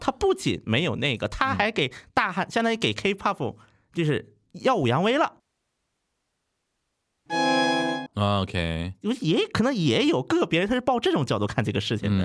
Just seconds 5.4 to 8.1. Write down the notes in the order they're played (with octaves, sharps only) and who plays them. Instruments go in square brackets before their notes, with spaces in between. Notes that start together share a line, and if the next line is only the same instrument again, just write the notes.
[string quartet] D3 C4 [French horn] E3 [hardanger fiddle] G#5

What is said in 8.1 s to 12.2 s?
啊 OK，也可能也有个别人他是抱这种角度看这个事情的。